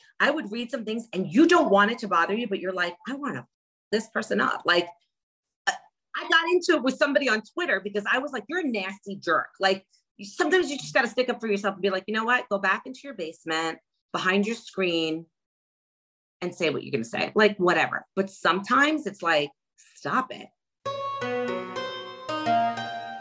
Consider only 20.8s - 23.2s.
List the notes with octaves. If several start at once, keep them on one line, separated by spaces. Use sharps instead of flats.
C#5
B3
F#3
C5
D#4
A#3
G5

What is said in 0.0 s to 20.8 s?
I would read some things and you don't want it to bother you, but you're like, I want to this person up. Like uh, I got into it with somebody on Twitter because I was like, you're a nasty jerk. Like sometimes you just got to stick up for yourself and be like, you know what? Go back into your basement, behind your screen and say what you're going to say, like whatever. But sometimes it's like, stop it.